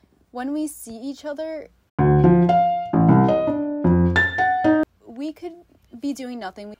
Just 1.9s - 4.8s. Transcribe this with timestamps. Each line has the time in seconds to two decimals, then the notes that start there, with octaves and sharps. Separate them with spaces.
1.99 D2
2.24 F3
2.49 F5
2.93 A1
3.09 C2
3.28 D#5
3.47 D4
3.84 F2
4.16 A6
4.38 F#5
4.64 D#4